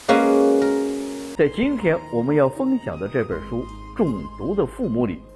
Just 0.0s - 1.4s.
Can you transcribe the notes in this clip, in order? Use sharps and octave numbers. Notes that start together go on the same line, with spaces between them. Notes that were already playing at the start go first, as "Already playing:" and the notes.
G#3 A#3 C#4 F#4 B4
A#4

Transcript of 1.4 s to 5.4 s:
在今天我们要分享的这本书《中毒的父母》里